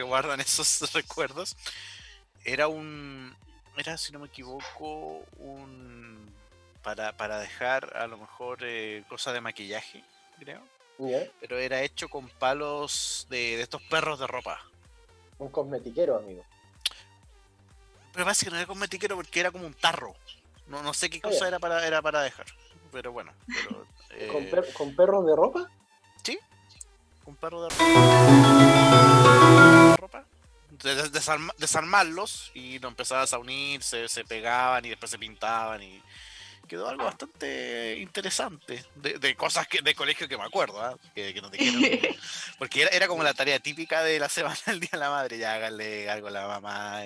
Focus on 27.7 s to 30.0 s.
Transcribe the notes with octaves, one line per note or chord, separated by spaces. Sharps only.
E4
B2 E5
A5
C#3 A5
E5
C#3 E4
A4
B2 A4
A4
B2 C#4
E4
E3 C#4
E4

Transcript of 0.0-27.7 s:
guardan esos recuerdos. Era un, era, si no me equivoco, un para, para dejar a lo mejor eh, cosas de maquillaje, creo. Pero era hecho con palos de, de estos perros de ropa. Un cosmetiquero, amigo. Pero parece que no era cosmetiquero porque era como un tarro. No, no sé qué Ah, cosa era para, era para dejar. Pero bueno. Pero, eh, ¿Con, per- con perros de ropa? un perro de